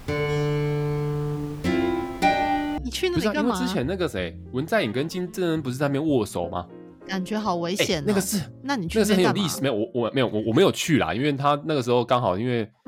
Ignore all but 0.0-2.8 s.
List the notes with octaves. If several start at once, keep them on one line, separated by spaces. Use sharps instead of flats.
D3
C4 E4 F4
D4 D#5 G5